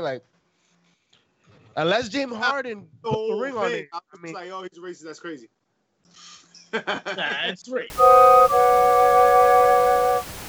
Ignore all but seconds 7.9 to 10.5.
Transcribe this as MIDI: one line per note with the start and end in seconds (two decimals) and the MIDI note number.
7.99 8.45 71
7.99 8.45 72
7.99 8.45 78
7.99 8.45 87
8.50 10.17 71
8.50 10.17 73
8.50 10.17 78
8.50 10.17 86